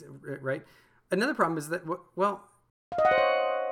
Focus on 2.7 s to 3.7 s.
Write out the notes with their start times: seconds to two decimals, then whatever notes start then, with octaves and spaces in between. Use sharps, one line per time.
2.92 F5
2.98 D#5
3.05 F#5
3.11 C5
3.18 C#5